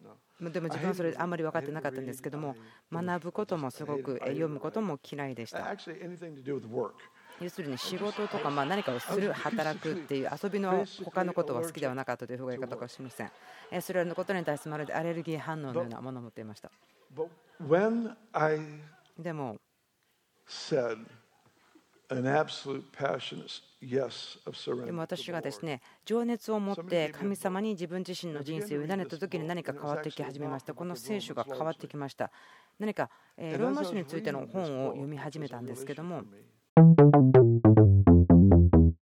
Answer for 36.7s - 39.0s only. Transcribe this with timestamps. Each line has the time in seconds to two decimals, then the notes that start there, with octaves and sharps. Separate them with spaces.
36.77 E3
36.98 D3
37.13 D3
37.21 C3
37.34 C3
37.42 A#2
37.65 A2
37.77 A2
37.86 G2
38.07 F2
38.30 F2
38.42 G2
38.51 F2
38.73 E2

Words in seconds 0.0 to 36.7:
でも自分はそれあんまり分かってなかったんですけども、学ぶこともすごく、読むことも嫌いでした。要するに仕事とかま何かをする、働くっていう遊びの他のことは好きではなかったというふうな言い方かしません。それらのことに対してまるでアレルギー反応のようなものを持っていました。でも、でも私がですね情熱を持って神様に自分自身の人生を委ねた時に何か変わってき始めました。この聖書が変わってきました。何かローマ書についての本を読み始めたんですけども